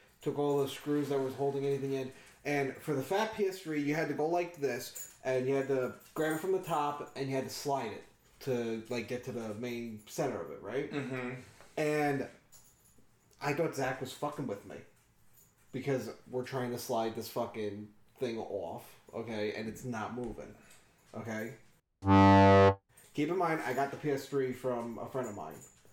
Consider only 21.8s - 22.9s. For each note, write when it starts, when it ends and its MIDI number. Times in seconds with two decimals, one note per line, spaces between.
22.05 22.68 43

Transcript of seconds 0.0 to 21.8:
took all the screws that was holding anything in, and for the fat PS3, you had to go like this, and you had to grab it from the top, and you had to slide it to like get to the main center of it, right? Mm-hmm. And I thought Zach was fucking with me because we're trying to slide this fucking thing off, okay, and it's not moving, okay.